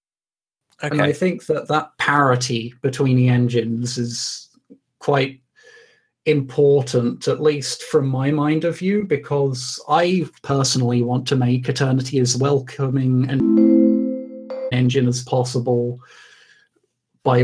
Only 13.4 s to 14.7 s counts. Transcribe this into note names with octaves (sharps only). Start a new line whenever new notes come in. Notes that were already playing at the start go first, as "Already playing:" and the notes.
Already playing: A3 C4 E4
C5
C5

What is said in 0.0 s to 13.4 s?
Okay. And I think that that parity between the engines is quite important, at least from my mind of view, because I personally want to make Eternity as welcoming an